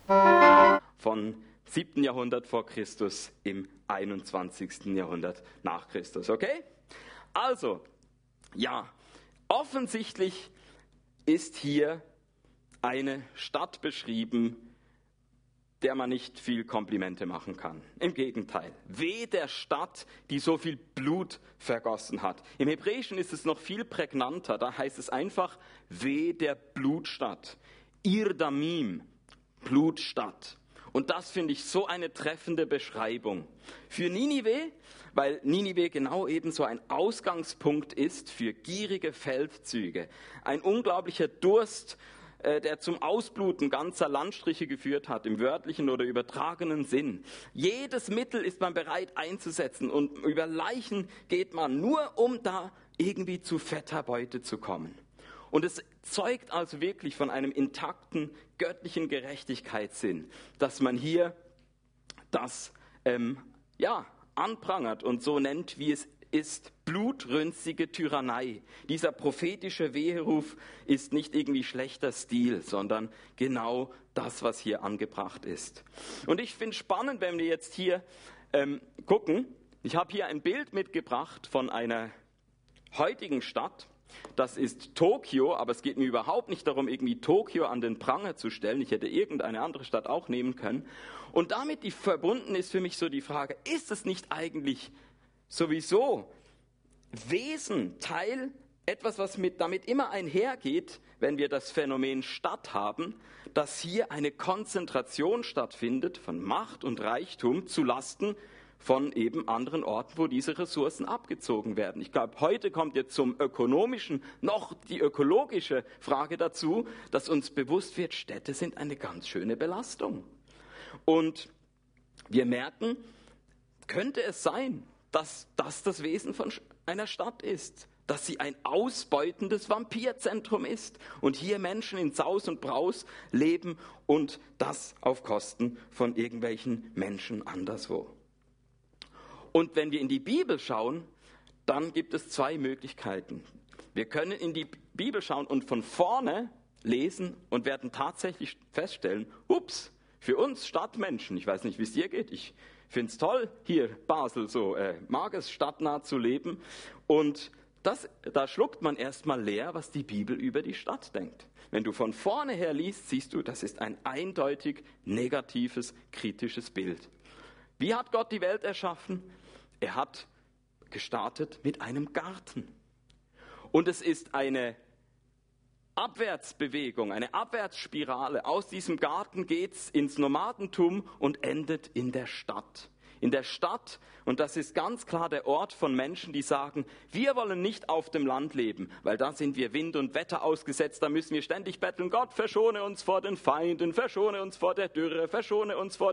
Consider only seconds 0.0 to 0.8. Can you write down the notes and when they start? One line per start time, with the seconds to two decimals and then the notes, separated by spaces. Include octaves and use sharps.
0.09 G3
0.25 F4
0.41 D4 C6
0.56 G3
0.64 B5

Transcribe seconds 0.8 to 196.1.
von 7. Jahrhundert vor Christus im 21. Jahrhundert nach Christus. Okay? Also, ja, offensichtlich ist hier eine Stadt beschrieben, der man nicht viel Komplimente machen kann. Im Gegenteil, weh der Stadt, die so viel Blut vergossen hat. Im Hebräischen ist es noch viel prägnanter, da heißt es einfach weh der Blutstadt. Irdamim, Blutstadt. Und das finde ich so eine treffende Beschreibung. Für Ninive, weil Ninive genau ebenso ein Ausgangspunkt ist für gierige Feldzüge. Ein unglaublicher Durst der zum Ausbluten ganzer Landstriche geführt hat, im wörtlichen oder übertragenen Sinn. Jedes Mittel ist man bereit einzusetzen und über Leichen geht man nur, um da irgendwie zu fetter Beute zu kommen. Und es zeugt also wirklich von einem intakten göttlichen Gerechtigkeitssinn, dass man hier das ähm, ja, anprangert und so nennt, wie es ist blutrünstige Tyrannei. Dieser prophetische Weheruf ist nicht irgendwie schlechter Stil, sondern genau das, was hier angebracht ist. Und ich finde spannend, wenn wir jetzt hier ähm, gucken. Ich habe hier ein Bild mitgebracht von einer heutigen Stadt. Das ist Tokio, aber es geht mir überhaupt nicht darum, irgendwie Tokio an den Pranger zu stellen. Ich hätte irgendeine andere Stadt auch nehmen können. Und damit die verbunden ist für mich so die Frage, ist es nicht eigentlich sowieso Wesen, Teil, etwas, was mit, damit immer einhergeht, wenn wir das Phänomen Stadt haben, dass hier eine Konzentration stattfindet von Macht und Reichtum zu Lasten von eben anderen Orten, wo diese Ressourcen abgezogen werden. Ich glaube, heute kommt jetzt zum ökonomischen noch die ökologische Frage dazu, dass uns bewusst wird, Städte sind eine ganz schöne Belastung. Und wir merken, könnte es sein, dass das das Wesen von einer Stadt ist, dass sie ein ausbeutendes Vampirzentrum ist und hier Menschen in Saus und Braus leben und das auf Kosten von irgendwelchen Menschen anderswo. Und wenn wir in die Bibel schauen, dann gibt es zwei Möglichkeiten. Wir können in die Bibel schauen und von vorne lesen und werden tatsächlich feststellen, ups, für uns Stadtmenschen, ich weiß nicht, wie es dir geht, ich finde es toll, hier Basel so, äh, mag es stadtnah zu leben. Und das, da schluckt man erstmal leer, was die Bibel über die Stadt denkt. Wenn du von vorne her liest, siehst du, das ist ein eindeutig negatives, kritisches Bild. Wie hat Gott die Welt erschaffen? Er hat gestartet mit einem Garten. Und es ist eine Abwärtsbewegung, eine Abwärtsspirale. Aus diesem Garten geht es ins Nomadentum und endet in der Stadt in der Stadt. Und das ist ganz klar der Ort von Menschen, die sagen, wir wollen nicht auf dem Land leben, weil da sind wir Wind und Wetter ausgesetzt, da müssen wir ständig betteln, Gott, verschone uns vor den Feinden, verschone uns vor der Dürre, verschone uns vor